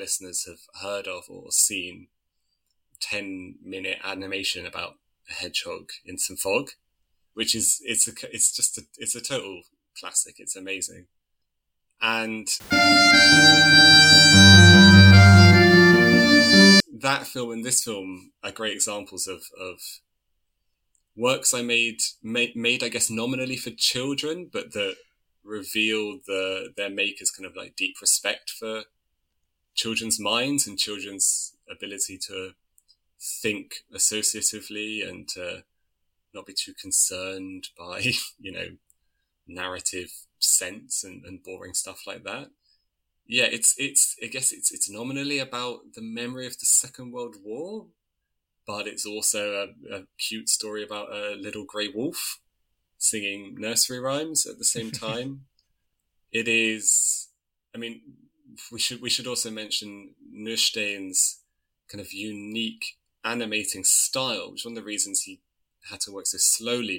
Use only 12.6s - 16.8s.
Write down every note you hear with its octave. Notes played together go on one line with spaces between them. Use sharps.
D4 F5
D4
D4 G5
D#3
D4 G5
D#3
D#3
D4
G2
F3
G2
G2
G2 F5
F3
F4 D5
F3
A#3 D5
D4
D4
G3